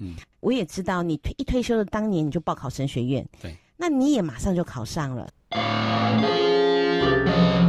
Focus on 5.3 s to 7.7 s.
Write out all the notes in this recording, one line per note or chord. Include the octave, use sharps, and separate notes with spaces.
A2 F5
C#4 G#4 C5 F5
C2 G4 A6
F3 F#3 D#5